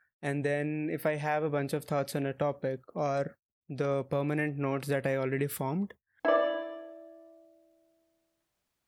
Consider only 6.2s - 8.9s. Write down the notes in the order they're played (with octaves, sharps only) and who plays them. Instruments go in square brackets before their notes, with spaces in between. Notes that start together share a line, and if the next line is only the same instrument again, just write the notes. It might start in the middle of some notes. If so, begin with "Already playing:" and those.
[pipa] E4 D5